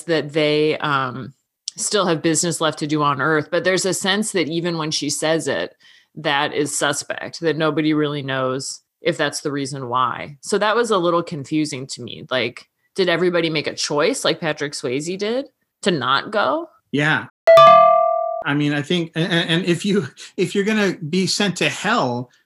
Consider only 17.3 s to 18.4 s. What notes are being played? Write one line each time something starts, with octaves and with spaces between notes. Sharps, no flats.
E5
D6
F5